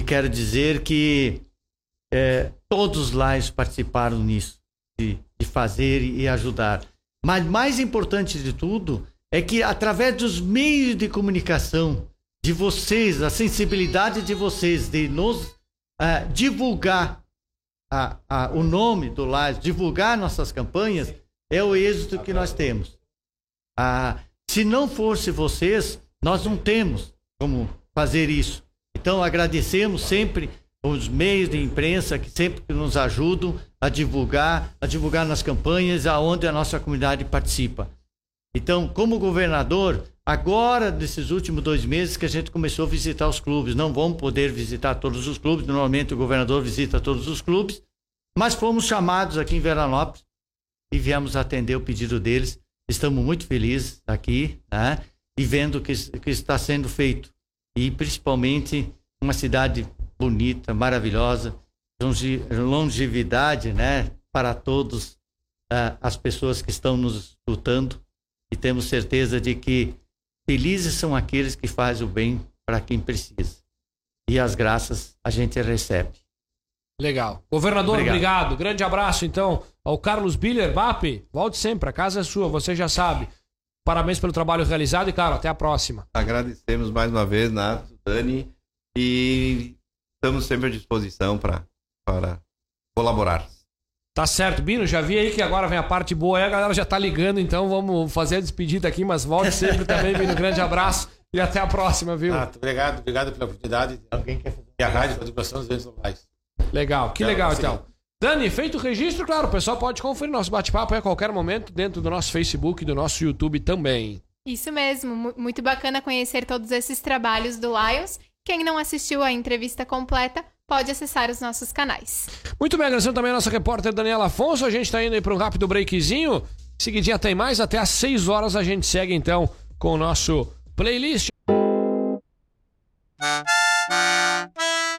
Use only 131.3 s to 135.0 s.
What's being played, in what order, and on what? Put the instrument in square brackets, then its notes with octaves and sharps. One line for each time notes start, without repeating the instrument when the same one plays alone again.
[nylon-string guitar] G#3 C4 F4 G4 A4 B4
[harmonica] D3 F#5
F5 A5
F3 D4 F#5
E4 E5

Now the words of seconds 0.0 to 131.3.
quero dizer que eh, todos lá participaram nisso, de, de fazer e ajudar. Mas mais importante de tudo é que através dos meios de comunicação de vocês, a sensibilidade de vocês de nos ah, divulgar a, a, o nome do Lions, divulgar nossas campanhas, é o êxito que nós temos. Ah, se não fosse vocês, nós não temos como fazer isso. Então agradecemos sempre os meios de imprensa que sempre nos ajudam a divulgar, a divulgar nas campanhas aonde a nossa comunidade participa. Então, como governador, agora desses últimos dois meses que a gente começou a visitar os clubes, não vamos poder visitar todos os clubes. Normalmente o governador visita todos os clubes, mas fomos chamados aqui em Veranópolis e viemos atender o pedido deles. Estamos muito felizes aqui, né? E vendo que, que está sendo feito. E principalmente uma cidade bonita, maravilhosa, longevidade, né? Para todos uh, as pessoas que estão nos escutando. E temos certeza de que felizes são aqueles que fazem o bem para quem precisa. E as graças a gente recebe. Legal. Governador, obrigado. obrigado. Grande abraço, então, ao Carlos Biller. BAP, volte sempre, a casa é sua, você já sabe. Parabéns pelo trabalho realizado e, claro, até a próxima. Agradecemos mais uma vez, Nato, Dani, e estamos sempre à disposição para colaborar. Tá certo, Bino, já vi aí que agora vem a parte boa aí, a galera já tá ligando, então vamos fazer a despedida aqui, mas volte sempre também, Bino. Grande abraço e até a próxima, viu? Ah, obrigado, obrigado pela oportunidade. Alguém quer fazer? E a rádio, a divulgação dos eventos locais. Legal, que legal então. Dani, feito o registro, claro, o pessoal pode conferir nosso bate-papo a qualquer momento dentro do nosso Facebook e do nosso YouTube também. Isso mesmo, muito bacana conhecer todos esses trabalhos do Lions. Quem não assistiu a entrevista completa, pode acessar os nossos canais. Muito bem, agradecendo também a nossa repórter Daniela Afonso. A gente está indo para um rápido breakzinho. Seguidinha tem mais, até às 6 horas a gente segue então com o nosso playlist